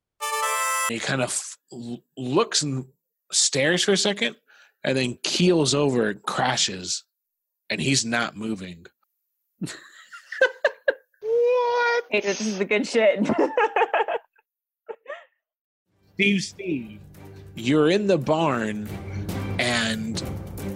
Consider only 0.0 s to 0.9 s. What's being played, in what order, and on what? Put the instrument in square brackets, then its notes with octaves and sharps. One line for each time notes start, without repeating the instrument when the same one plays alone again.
[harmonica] A4 D5
A4 D5
C5 E5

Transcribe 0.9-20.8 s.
he kind of looks and stares for a second, and then keels over and crashes, and he's not moving. Hey, this is the good shit. Steve, Steve, you're in the barn, and